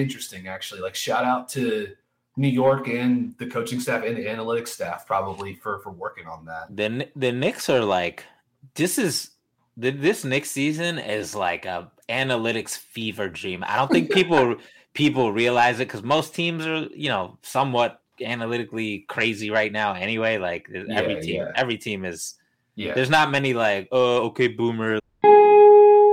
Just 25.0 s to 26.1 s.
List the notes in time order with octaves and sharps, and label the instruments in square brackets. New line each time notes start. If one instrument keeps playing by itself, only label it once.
[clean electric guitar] G#4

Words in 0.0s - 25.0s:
interesting actually. Like shout out to New York and the coaching staff and the analytics staff probably for for working on that. the the Knicks are like this is the, this Knicks season is like a analytics fever dream. I don't think people people realize it because most teams are you know somewhat analytically crazy right now anyway. Like every team, yeah. every team is. Yeah. There's not many like oh okay boomer